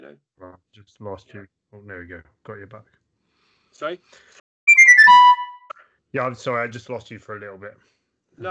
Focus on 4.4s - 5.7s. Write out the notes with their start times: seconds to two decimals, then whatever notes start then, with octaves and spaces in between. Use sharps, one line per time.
4.68 D7
4.77 C7
4.87 B6
4.98 A6
5.07 B5